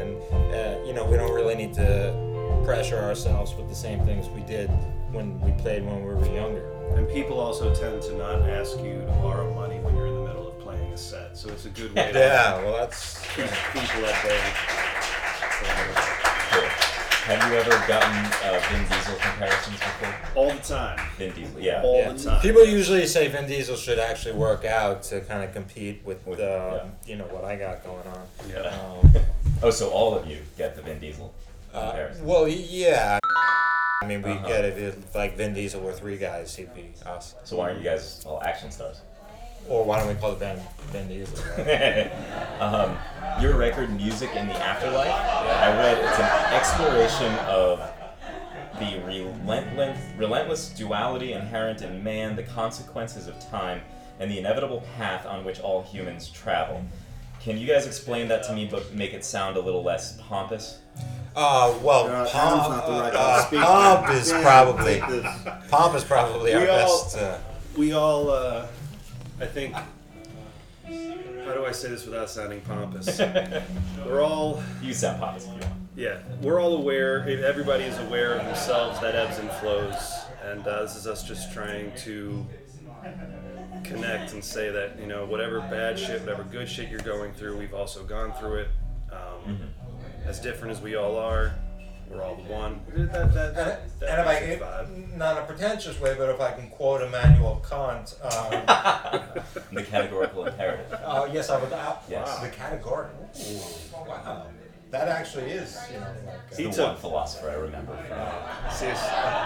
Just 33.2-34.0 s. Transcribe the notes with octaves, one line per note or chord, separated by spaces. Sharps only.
E6
F#6
B5
A6
D6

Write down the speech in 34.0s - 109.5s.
I mean, we Uh-huh. get it. If, like Vin Diesel were three guys, he'd be us. so why aren't you guys all action stars? Or why don't we call it Vin Vin Diesel? Right? um, your record, Music in the Afterlife, I read it's an exploration of the relentless, relentless duality inherent in man, the consequences of time, and the inevitable path on which all humans travel. Can you guys explain that to me, but make it sound a little less pompous? Uh, well, Uh, pomp, not the right uh, to speak. pomp is Dan, probably pomp is probably our We all- best. Uh, We all, uh, I think. How do I say this without sounding pompous? We're all, You sound pompous if you want. yeah, we're all aware. Everybody is aware of themselves that ebbs and flows, and uh, this is us just trying to connect and say that you know whatever bad shit, whatever good shit you're going through, we've also gone through it. Um, As different as we all are, we're all the one. That, that, that, and, that if I, basic vibe. not a pretentious way, but if I can quote Immanuel Kant, um, The categorical imperative. uh, yes, I would. Uh, Yes. The category. Wow, that actually is, you know, like. It's He the took- one philosopher I remember from Seriously.